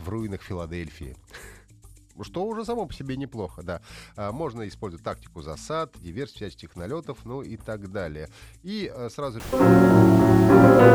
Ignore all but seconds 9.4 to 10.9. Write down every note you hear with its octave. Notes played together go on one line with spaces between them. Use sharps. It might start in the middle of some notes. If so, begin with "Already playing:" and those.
C4
A#2 F#3 C#4
A2 F#3
A2 F#3
A#2 G3 C#4
C4
A#2 B3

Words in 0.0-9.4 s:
в руинах Филадельфии. что уже само по себе неплохо, да. А, можно использовать тактику засад, диверсию всяческих налетов, ну и так далее. И а, сразу